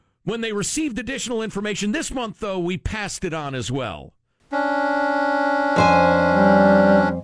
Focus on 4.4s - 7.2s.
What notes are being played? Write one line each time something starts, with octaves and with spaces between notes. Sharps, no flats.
C#4 D4
F2 C5 G#5
G3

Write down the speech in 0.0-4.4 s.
When they received additional information this month, though, we passed it on as well.